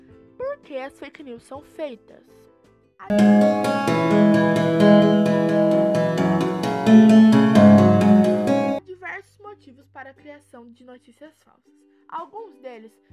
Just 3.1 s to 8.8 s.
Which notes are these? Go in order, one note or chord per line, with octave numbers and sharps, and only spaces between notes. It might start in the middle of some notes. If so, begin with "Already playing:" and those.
Already playing: G#3
G#2
C#4
C#4
E3
G#3
E3
E3
G#3
G#3
E3
G#3
F#2
E3
F#2
F#2
C#3
A3
A3
C#3
G#2
F#3
G#2
G#2
C#4